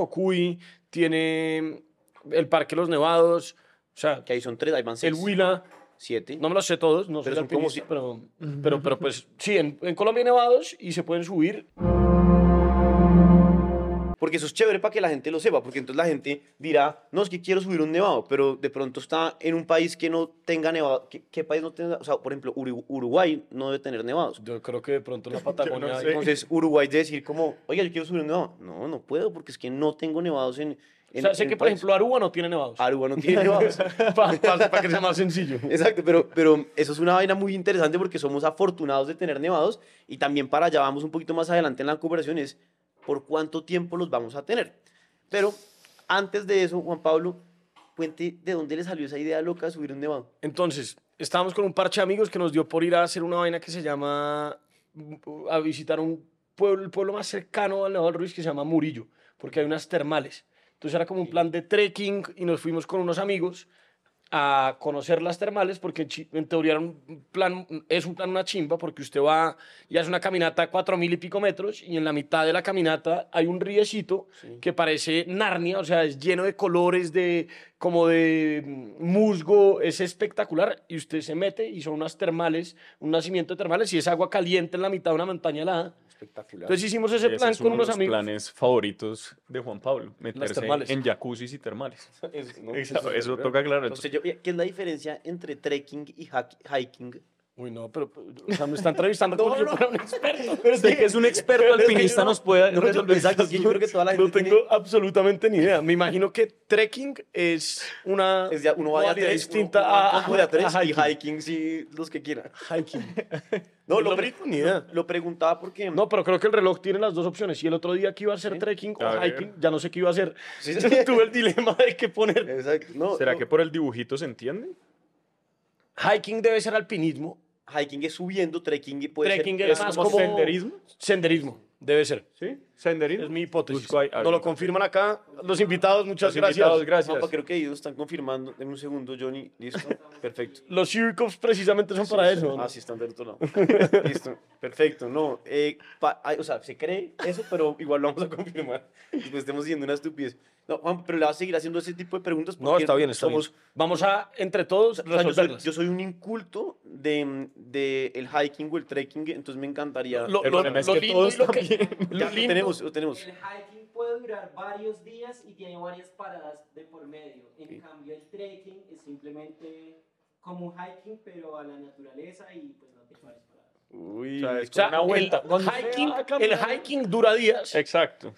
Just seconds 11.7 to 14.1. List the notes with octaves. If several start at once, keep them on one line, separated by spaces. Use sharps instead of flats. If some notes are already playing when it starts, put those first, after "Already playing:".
C2 F3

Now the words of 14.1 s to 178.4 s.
Porque eso es chévere para que la gente lo sepa, porque entonces la gente dirá, no, es que quiero subir un nevado, pero de pronto está en un país que no tenga nevado. ¿Qué, qué país no tenga? O sea, por ejemplo, Uru- Uruguay no debe tener nevados. Yo creo que de pronto en la Patagonia Entonces Uruguay debe decir como, oiga, yo quiero subir un nevado. No, no puedo, porque es que no tengo nevados en... O en- sea, sé que, por país. ejemplo, Aruba no tiene nevados. Aruba no tiene nevados. Para que sea más sencillo. Exacto, pero, pero eso es una vaina muy interesante porque somos afortunados de tener nevados y también para allá vamos un poquito más adelante en la conversación es por cuánto tiempo los vamos a tener. Pero antes de eso, Juan Pablo, cuente de dónde le salió esa idea loca de subir un nevado. Entonces, estábamos con un parche de amigos que nos dio por ir a hacer una vaina que se llama, a visitar un pueblo, el pueblo más cercano al Nevado del Ruiz que se llama Murillo, porque hay unas termales. Entonces era como un plan de trekking y nos fuimos con unos amigos a conocer las termales porque en, teoría un plan, es un plan una chimba porque usted va y hace una caminata a cuatro mil y pico metros y en la mitad de la caminata hay un riecito que parece Narnia, o sea, es lleno de colores, de como de musgo, es espectacular y usted se mete y son unas termales, un nacimiento de termales y es agua caliente en la mitad de una montaña helada. Espectacular. Entonces hicimos ese Ese plan es con uno de unos los amigos. planes favoritos de Juan Pablo. Meterse en jacuzzis y termales. ¿no? Exacto, eso toca claro. Entonces, yo- ¿qué es la diferencia entre trekking y hiking? Uy, no, pero, pero, o sea, me está entrevistando No, como si yo no. fuera un experto. Usted que es un experto alpinista nos puede No, yo- resolver exacto, yo creo que toda la gente No tengo tiene- absolutamente ni idea. Me imagino que trekking es una Es ya, uno va de a tres, distinta uno- uno a, como de a tres a y hiking. hiking sí, los que quieran. Hiking. No, No lo, tengo pre- ni idea. lo preguntaba porque... No, pero creo que el reloj tiene las dos opciones. Y el otro día que iba a hacer trekking A o ver. hiking, ya no sé qué iba a hacer. Sí, sí. Tuve el dilema de qué poner. Exacto. No, ¿Será no, que por el dibujito se entiende? Hiking debe ser alpinismo. Hiking es subiendo, trekking puede Trekking ser... es ¿Es más como como senderismo? Senderismo. Debe ser. ¿Sí? ¿Senderismo? Es mi hipótesis. Busco ahí- Nos lo confirman acá los invitados. Muchas Los gracias. invitados, gracias. Juanpa, creo que ellos están confirmando. Deme un segundo, Johnny. Listo. Perfecto. Los Circups precisamente son para eso. ¿no? Ah, sí, están del otro lado. Listo. Perfecto. No, eh, pa- ay, o sea, se cree eso, pero igual lo vamos a confirmar. Después estemos diciendo una estupidez. No, Juan, pero le vas a seguir haciendo ese tipo de preguntas No, porque está bien, está somos, bien. Vamos a, entre todos, o sea, yo, soy, resolverlas. yo soy un inculto de, de el hiking o el trekking, entonces me encantaría... Lo, El lo- problema es lo que lindo todos y lo que- también. lo Ya, lo lindo- tenemos, lo tenemos. El hiking puede durar varios días y tiene varias paradas de por medio. En cambio, el trekking es simplemente como un hiking, pero a la naturaleza y pues no tiene varias paradas. Uy, O sea, es O sea, Una vuelta. el hiking, el hiking dura días, Exacto.